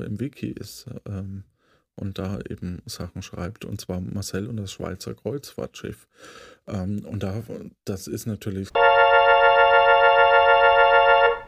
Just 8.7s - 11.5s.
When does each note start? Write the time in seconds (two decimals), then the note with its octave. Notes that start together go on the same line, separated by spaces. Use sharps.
8.75 A#4 C#5 F5 A5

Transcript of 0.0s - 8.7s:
im Wiki ist ähm, und da eben Sachen schreibt, und zwar Marcel und das Schweizer Kreuzfahrtschiff. Ähm, und da, das ist natürlich